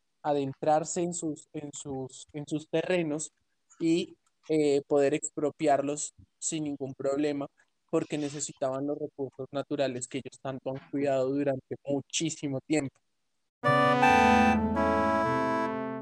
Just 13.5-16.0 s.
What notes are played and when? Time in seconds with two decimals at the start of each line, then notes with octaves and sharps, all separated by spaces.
13.65 C#3 B3 D5
14.02 E2 G#2 A3 G5 A5
14.76 C#4 E4
15.25 C3 A3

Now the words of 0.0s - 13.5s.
adentrarse en sus, en sus, en sus terrenos y eh, poder expropiarlos sin ningún problema porque necesitaban los recursos naturales que ellos tanto han cuidado durante muchísimo tiempo.